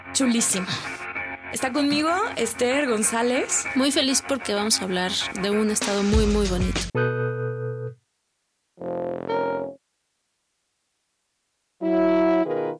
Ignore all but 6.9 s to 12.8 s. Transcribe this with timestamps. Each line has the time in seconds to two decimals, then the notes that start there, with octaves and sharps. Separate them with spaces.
6.95 B2 A4 B4 D#6 F#6 G6
8.80 F1 F3
9.29 C#4 A#4
11.82 F#3 E4
12.46 B2 D#3 F4 G#4 A#4 B4